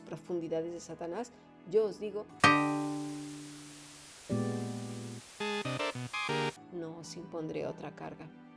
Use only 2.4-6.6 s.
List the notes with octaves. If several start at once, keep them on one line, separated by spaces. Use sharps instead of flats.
D3 G4 D#5
A#2 G#3 B3 G4 D5
G#3 G#4 A5
C3 D4 D#5
D4 A4 A#4 C5 D5 E5
B2
G#5 C6 D6 D#6
D3 A#3 G4 G#4 A#4